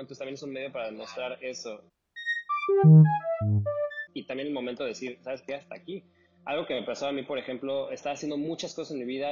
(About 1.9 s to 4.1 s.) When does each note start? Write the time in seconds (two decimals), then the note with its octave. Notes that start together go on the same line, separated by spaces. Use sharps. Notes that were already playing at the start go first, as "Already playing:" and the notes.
2.16 A#6
2.49 D6
2.68 G4
2.83 D#3
3.04 G#5
3.20 E5
3.41 G#2
3.66 D5
3.90 A6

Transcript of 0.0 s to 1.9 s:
Entonces también es un medio para demostrar eso.